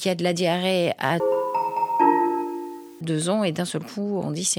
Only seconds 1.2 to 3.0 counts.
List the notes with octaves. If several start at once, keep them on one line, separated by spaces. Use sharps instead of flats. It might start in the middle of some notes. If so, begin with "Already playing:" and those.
Already playing: E4 G#4 C5
B5
A#5
A#5
D4 F4 A#4 A5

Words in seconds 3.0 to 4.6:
deux ans et d'un seul coup on dit c'est